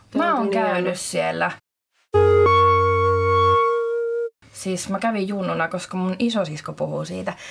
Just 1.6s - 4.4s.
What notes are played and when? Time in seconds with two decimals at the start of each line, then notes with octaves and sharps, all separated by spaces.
2.14 F#2 G#4 A#4
2.46 C#6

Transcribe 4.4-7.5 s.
Siis mä kävin junnuna, koska mun isosisko puhuu siitä,